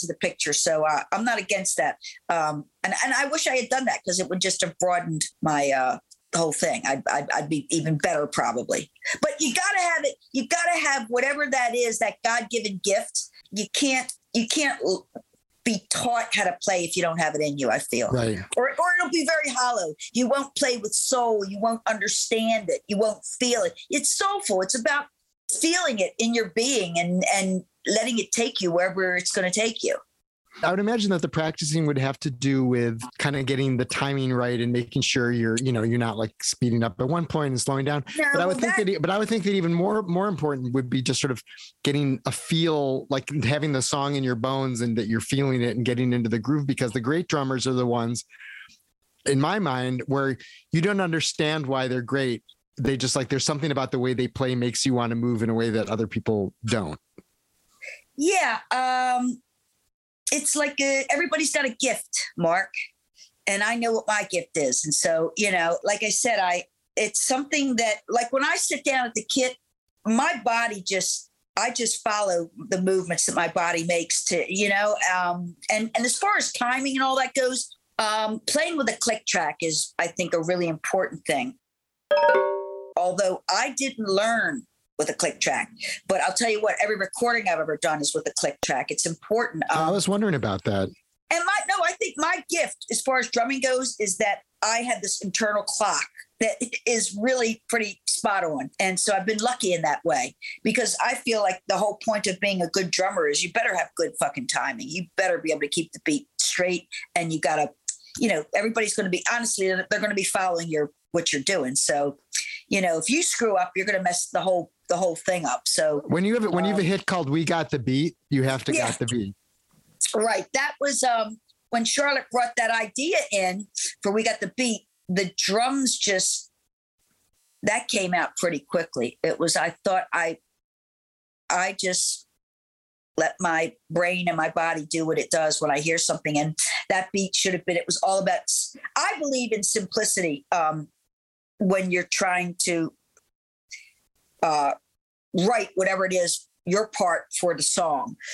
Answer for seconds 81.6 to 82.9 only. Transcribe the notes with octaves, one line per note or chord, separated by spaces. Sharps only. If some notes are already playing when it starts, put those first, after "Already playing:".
D5
A#5
D5
C5
G4